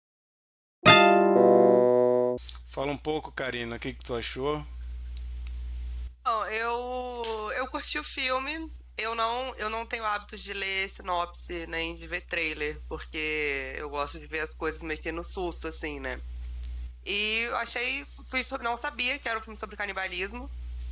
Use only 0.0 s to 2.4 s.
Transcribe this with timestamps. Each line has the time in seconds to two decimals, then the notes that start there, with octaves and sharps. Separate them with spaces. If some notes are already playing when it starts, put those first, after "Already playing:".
0.86 G3 E4 F4 D#5 F5 A5
1.35 B2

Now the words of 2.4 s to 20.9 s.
Fala um pouco, Karina, o que, que tu achou? Bom, eu, eu curti o filme. Eu não, eu não tenho hábito de ler sinopse nem de ver trailer, porque eu gosto de ver as coisas meio que no susto, assim, né? E eu achei. Fui, não sabia que era um filme sobre canibalismo.